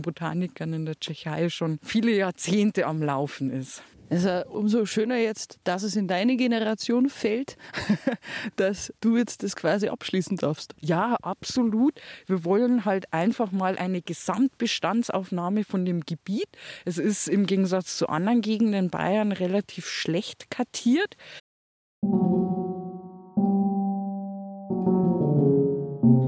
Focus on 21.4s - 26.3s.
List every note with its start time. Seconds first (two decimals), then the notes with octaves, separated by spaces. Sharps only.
22.03 G3
22.13 F#3
22.22 F3
22.33 F#3
23.37 G3
24.70 F#3
24.86 F#3
25.03 F3
25.20 D3
25.36 C#3
26.03 C3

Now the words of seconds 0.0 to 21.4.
Botanikern in der Tschechei schon viele Jahrzehnte am Laufen ist. Also umso schöner jetzt, dass es in deine Generation fällt, dass du jetzt das quasi abschließen darfst. Ja, absolut. Wir wollen halt einfach mal eine Gesamtbestandsaufnahme von dem Gebiet. Es ist im Gegensatz zu anderen Gegenden Bayern relativ schlecht kartiert.